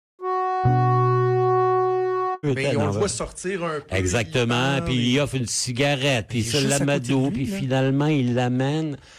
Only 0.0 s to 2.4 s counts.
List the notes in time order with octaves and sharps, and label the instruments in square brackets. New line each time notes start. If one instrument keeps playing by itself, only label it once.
[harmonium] F#4
[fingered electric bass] B2 B3 D4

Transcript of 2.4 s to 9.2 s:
j'étais Mais on le voit sortir un peu. Exactement, il puis il offre une cigarette, puis l'amadoue, lui, puis finalement il l'amène.